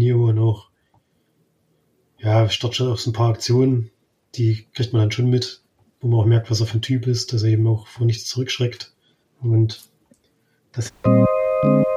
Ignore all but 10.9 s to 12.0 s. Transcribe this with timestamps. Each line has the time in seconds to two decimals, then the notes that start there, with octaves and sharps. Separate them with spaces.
11.04 A#2 G3 C4 C5 D#5
11.63 D3 G#3 C4